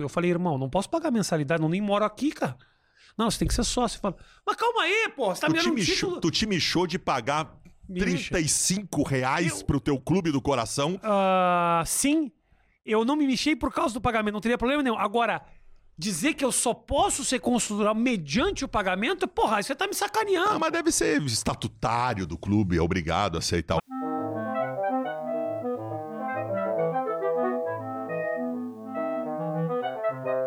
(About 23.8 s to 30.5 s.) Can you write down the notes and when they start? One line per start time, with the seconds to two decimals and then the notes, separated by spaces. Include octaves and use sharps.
23.89 C4
24.02 D#3
24.17 A2
24.32 A3
24.46 C4
24.54 E5
24.60 C3 F#5
24.75 G3
24.83 G5
24.90 C4
25.04 D#3 F#5
25.18 B3
25.26 E5
25.33 D#3
25.47 A2
25.62 B3
25.77 A2
25.91 D#3
26.06 A3
26.20 C4
26.27 C5
26.34 A2 D#5
26.49 G3
26.56 E5
26.63 A2
26.77 E3 F#5
26.92 C4 G5
27.06 E3 A4
27.21 E3 G4
27.35 B3
27.43 F#4
27.50 E3
27.64 A2 E4
27.79 C4
27.94 A2
28.08 E3 D#5
28.22 E3
28.37 B3
28.51 A2
28.66 A3
28.80 C4
28.95 D#3 E5
29.09 B3
29.24 D#3
29.38 E3
29.52 E3
29.67 B3
29.81 C3 F#5
29.96 A3
30.03 E5
30.11 C3
30.25 C3 D#5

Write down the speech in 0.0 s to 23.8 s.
Eu falei, irmão, não posso pagar mensalidade, não nem moro aqui, cara. Não, você tem que ser sócio. Fala, mas calma aí, pô, você tá Tu me dando um título. tu te michou de pagar Me 35 reais Eu- pro teu clube do coração. Ah, sim, eu não me mexei por causa do pagamento, não teria problema nenhum. Agora, dizer que eu só posso ser cônsul cultural mediante o pagamento, porra, você tá me Ah, sacaneando. mas deve ser estatutário do clube, é obrigado a aceitar.